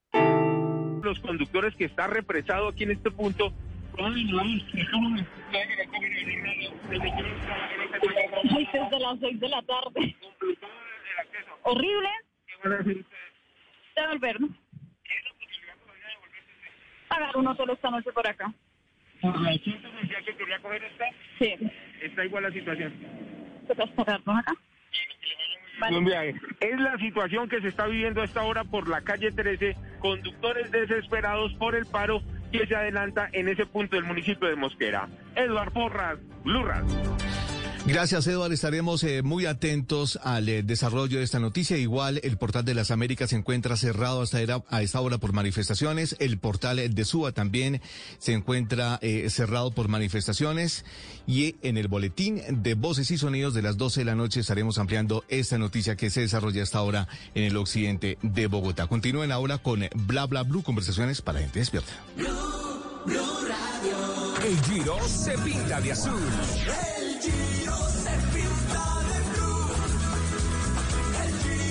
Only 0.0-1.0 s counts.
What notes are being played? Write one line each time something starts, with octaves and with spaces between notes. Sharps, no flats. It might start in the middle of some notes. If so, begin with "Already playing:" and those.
C3 D#3 E4 G4 A4